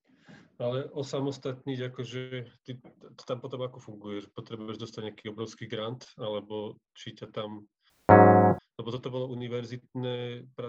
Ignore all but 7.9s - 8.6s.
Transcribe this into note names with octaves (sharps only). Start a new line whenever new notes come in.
G#2 F#3 C#4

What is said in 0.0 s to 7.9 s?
Ale osamostatniť, akože ty tam potom ako funguješ? Potrebuješ dostať nejaký obrovský grant, alebo či ťa tam,